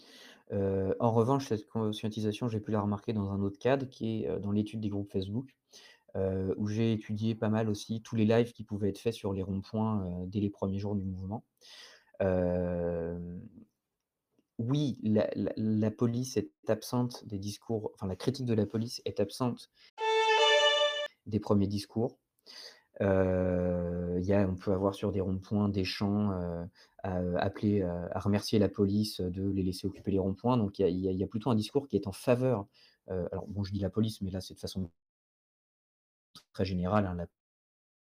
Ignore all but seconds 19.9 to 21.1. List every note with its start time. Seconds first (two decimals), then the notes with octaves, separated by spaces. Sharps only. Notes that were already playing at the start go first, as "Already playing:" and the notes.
20.00 A4
20.40 D5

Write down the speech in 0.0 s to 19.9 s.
Euh, en revanche, cette conscientisation, j'ai pu la remarquer dans un autre cadre qui est euh, dans l'étude des groupes Facebook, euh, où j'ai étudié pas mal aussi tous les lives qui pouvaient être faits sur les ronds-points dès les premiers jours du mouvement. Oui, la, police est absente des discours, enfin la critique de la police est absente